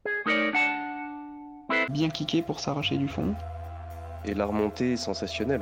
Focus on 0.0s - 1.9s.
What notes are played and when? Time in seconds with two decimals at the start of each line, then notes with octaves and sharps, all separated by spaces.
0.05 G#4
0.26 A3 D#4 A#4 B4 C#5 D5
0.53 D4 F#5 A5
1.69 C4 E4 A4 B4 C5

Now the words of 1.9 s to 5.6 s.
bien kicker pour s'arracher du fond. Et la remontée est sensationnelle